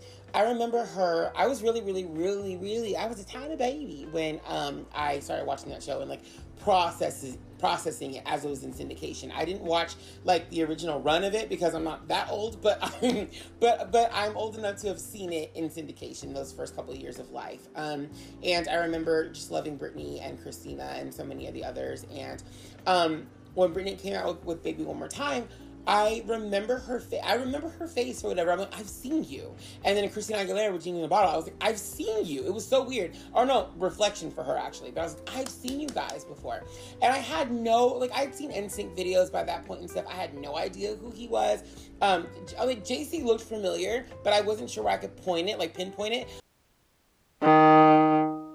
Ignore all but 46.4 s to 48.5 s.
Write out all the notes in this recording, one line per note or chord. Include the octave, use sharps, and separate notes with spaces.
D#3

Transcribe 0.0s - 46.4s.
I remember her. I was really, really, really, really. I was a tiny baby when um, I started watching that show and like processes processing it as it was in syndication. I didn't watch like the original run of it because I'm not that old, but I'm, but but I'm old enough to have seen it in syndication those first couple of years of life. Um, and I remember just loving Britney and Christina and so many of the others. And um, when Britney came out with Baby One More Time. I remember her face. I remember her face or whatever. I'm like, I've seen you. And then Christina Aguilera with Genie in the Bottle, I was like, I've seen you. It was so weird. Or no, reflection for her actually. But I was like, I've seen you guys before. And I had no, like, I'd seen NSYNC videos by that point and stuff. I had no idea who he was. Um, I mean, JC looked familiar, but I wasn't sure where I could point it, like pinpoint it.